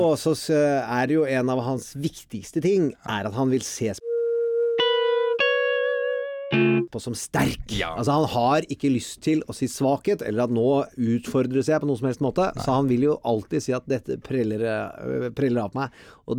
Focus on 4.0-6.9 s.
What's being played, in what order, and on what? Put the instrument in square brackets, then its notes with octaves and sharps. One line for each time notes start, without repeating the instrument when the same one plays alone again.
[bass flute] A#4
[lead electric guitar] B4
[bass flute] B4 [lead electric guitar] C#5
[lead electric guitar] C#3 A3 [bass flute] F4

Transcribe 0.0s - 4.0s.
Og så er det jo en av hans viktigste ting, er at han vil ses